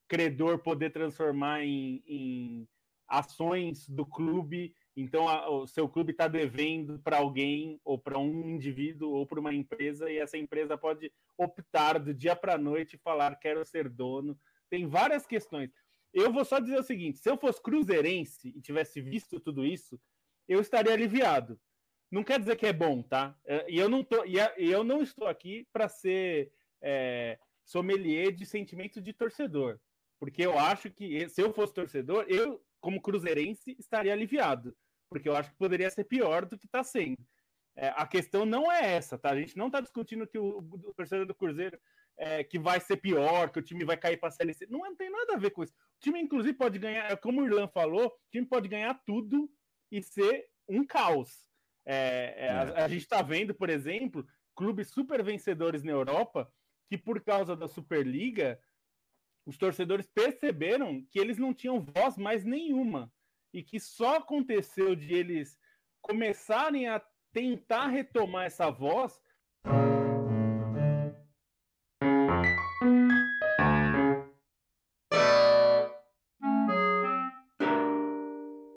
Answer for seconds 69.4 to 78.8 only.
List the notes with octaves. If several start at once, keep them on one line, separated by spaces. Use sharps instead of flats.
A#2 C#3
A2
D3
C#3
F2
B6
C#6
B3
G#6
D#5
D2
C#3
B2 A3 D5
A3 C#4
F#3 G#4
C4
D4 G4 A#4 E5